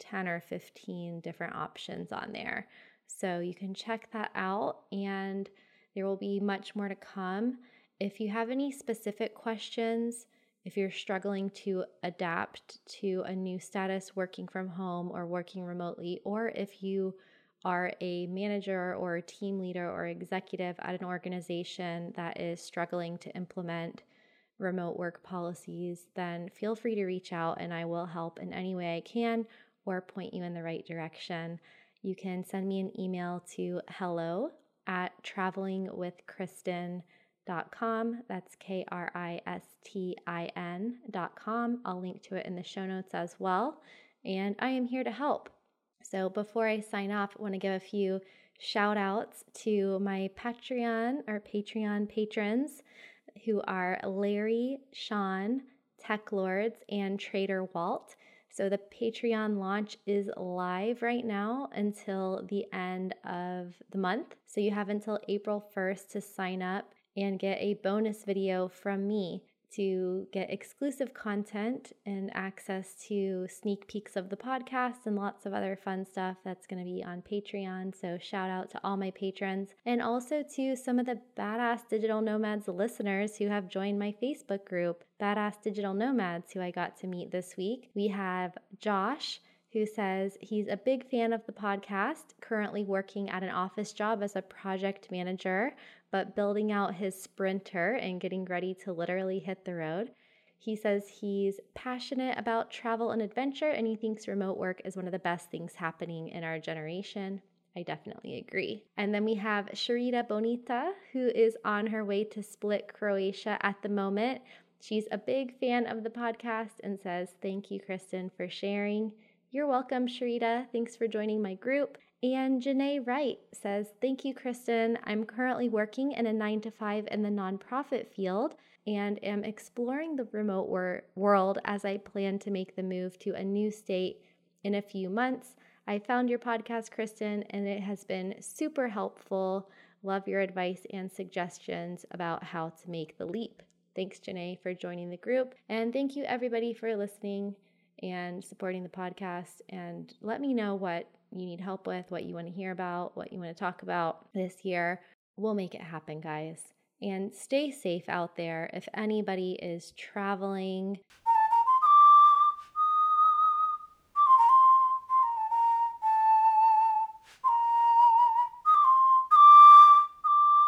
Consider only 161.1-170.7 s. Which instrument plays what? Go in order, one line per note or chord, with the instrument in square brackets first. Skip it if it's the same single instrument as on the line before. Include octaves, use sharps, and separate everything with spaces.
[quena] A#5
A5
A#5
C6
D#6
D6
D#6
D6
C6
A#5
C6
C6
A#5
A5
A#5
A5
C6
A#5
D#6
D6
C6
D#6
D6
D#6
D6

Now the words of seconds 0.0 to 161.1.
10 or 15 different options on there. So you can check that out and there will be much more to come. If you have any specific questions, if you're struggling to adapt to a new status working from home or working remotely, or if you are a manager or a team leader or executive at an organization that is struggling to implement remote work policies, then feel free to reach out and I will help in any way I can or point you in the right direction. You can send me an email to hello at travelingwithkristin.com. That's K R I S T I N.com. I'll link to it in the show notes as well. And I am here to help. So before I sign off, I want to give a few shout outs to my Patreon or Patreon patrons who are Larry, Sean, Tech Lords, and Trader Walt. So the Patreon launch is live right now until the end of the month. So you have until April 1st to sign up and get a bonus video from me to get exclusive content and access to sneak peeks of the podcast and lots of other fun stuff that's going to be on Patreon. So, shout out to all my patrons and also to some of the Badass Digital Nomads listeners who have joined my Facebook group, Badass Digital Nomads, who I got to meet this week. We have Josh who says he's a big fan of the podcast, currently working at an office job as a project manager, but building out his sprinter and getting ready to literally hit the road. He says he's passionate about travel and adventure, and he thinks remote work is one of the best things happening in our generation. I definitely agree. And then we have Sharita Bonita, who is on her way to Split, Croatia at the moment. She's a big fan of the podcast and says, Thank you, Kristin, for sharing. You're welcome, Sharita. Thanks for joining my group. And Janae Wright says, Thank you, Kristin. I'm currently working in a nine to five in the nonprofit field and am exploring the remote wor- world as I plan to make the move to a new state in a few months. I found your podcast, Kristin, and it has been super helpful. Love your advice and suggestions about how to make the leap. Thanks, Janae, for joining the group. And thank you, everybody, for listening and supporting the podcast. And let me know what you need help with, what you want to hear about, what you want to talk about this year. We'll make it happen, guys. And stay safe out there. If anybody is traveling,